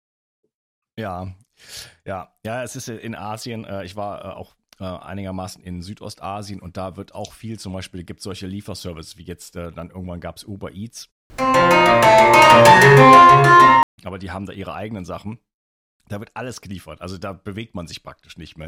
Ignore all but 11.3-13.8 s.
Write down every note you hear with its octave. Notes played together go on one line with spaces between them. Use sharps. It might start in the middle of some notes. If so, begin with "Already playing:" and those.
C4
F3
D#4
A#2
A3
A#2
D#4
A#5
A#2
F#3 A5
C#3
C4
F4
C#3
F4
C4 A#5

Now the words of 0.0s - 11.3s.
Ja, ja, ja, es ist in Asien, äh, ich war äh, auch äh, einigermaßen in Südostasien und da wird auch viel, zum Beispiel gibt solche Lieferservices, wie jetzt dann irgendwann gab es Uber Eats,